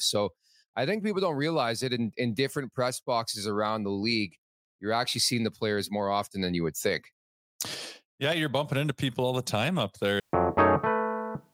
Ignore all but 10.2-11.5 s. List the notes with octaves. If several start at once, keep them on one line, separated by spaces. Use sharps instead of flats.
F2 F#3
F#2 A3 D#4 G#4 C#5
A3 B4